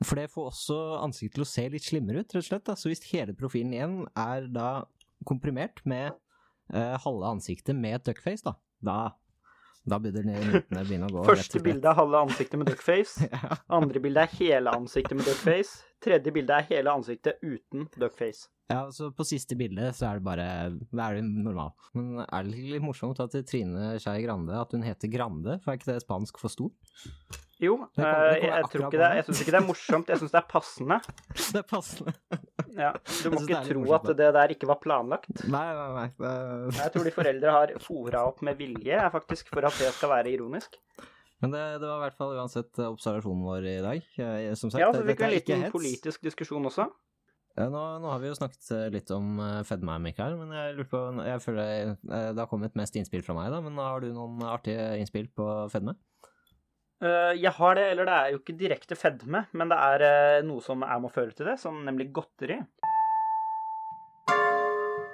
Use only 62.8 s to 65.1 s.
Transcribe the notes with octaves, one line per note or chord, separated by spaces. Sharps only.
A5
G#4 C#5 D5 F5 C6 A6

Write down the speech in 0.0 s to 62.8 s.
For det får også ansiktet til å se litt slimmere ut, rett og slett. Da. Så hvis hele profilen igjen er da komprimert med uh, halve ansiktet med et duckface, da, da, da burde de myntene begynne å gå. Første bildet bilde er halve ansiktet med duckface. Andre bilde er hele ansiktet med duckface. Tredje bilde er hele ansiktet uten duckface. Ja, så på siste bilde så er det bare er det normal. Men er det litt morsomt at Trine Skei Grande at hun heter Grande? For er ikke det spansk for stor? Jo, Det kommer- eh, det kommer jeg, tror ikke det, jeg syns ikke det er morsomt, jeg syns det er passende. Det er passende. Ja, du må ikke tro morsomt, at det der ikke var planlagt. Nei, nei, nei. Det... Jeg tror de foreldre har fora opp med vilje, faktisk, for at det skal være ironisk. Men det, det var i hvert fall uansett observasjonen vår i dag. Eh, Som sagt, Ja, så fikk vi en liten politisk diskusjon også. Ja, nå, nå har vi jo snakket eh, litt om eh, fedme, Mikael, men jeg lurer på Jeg føler eh, det har kommet mest innspill fra meg, da, men har du noen artige innspill på fedme? Jeg har det, eller det er jo ikke direkte fedme, men det er noe som er må føre til det, som nemlig godteri.